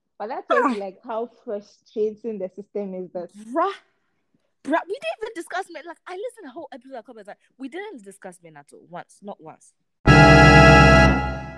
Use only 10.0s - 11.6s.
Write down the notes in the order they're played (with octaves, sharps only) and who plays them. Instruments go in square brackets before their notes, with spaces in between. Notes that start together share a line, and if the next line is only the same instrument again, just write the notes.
[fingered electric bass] C2 D3 [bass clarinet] D#3 [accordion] E5 G#5 F6